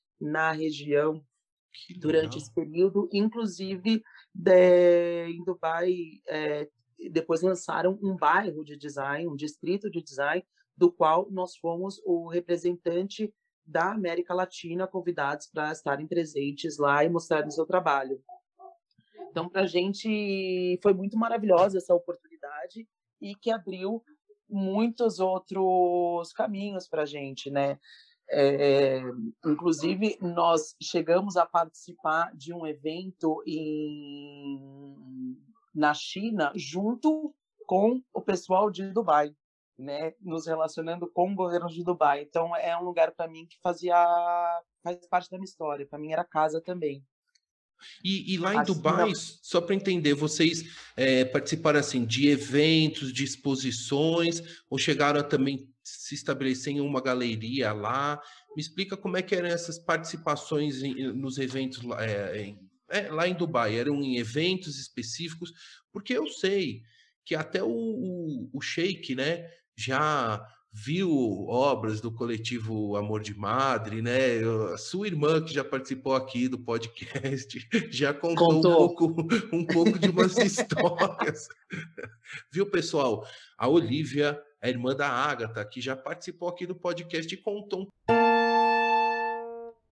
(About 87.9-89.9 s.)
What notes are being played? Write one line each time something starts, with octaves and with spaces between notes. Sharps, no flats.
A#3 A5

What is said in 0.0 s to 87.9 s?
na região Que durante legal. esse período, inclusive de, em Dubai, é, depois lançaram um bairro de design, um distrito de design, do qual nós fomos o representante da América Latina convidados para estarem presentes lá e mostrarem seu trabalho. Então, para a gente foi muito maravilhosa essa oportunidade e que abriu muitos outros caminhos para a gente, né? É, inclusive, nós chegamos a participar de um evento em, na China junto com o pessoal de Dubai, né? Nos relacionando com o governo de Dubai. Então, é um lugar para mim que fazia faz parte da minha história. Para mim era casa também. E, e lá em Assim, Dubai, não- só para entender, vocês é, participaram assim de eventos, de exposições, ou chegaram a também se estabelecer em uma galeria lá? Me explica como é que eram essas participações em- nos eventos lá, é, em, é, lá em Dubai. Eram em eventos específicos? Porque eu sei que até o, o, o Sheik, né, já viu obras do coletivo Amor de Madre, né? A sua irmã, que já participou aqui do podcast, já contou, Contou. Um, pouco, um pouco de umas histórias. Viu, pessoal? A Olivia, a irmã da Ágata, que já participou aqui do podcast e contou um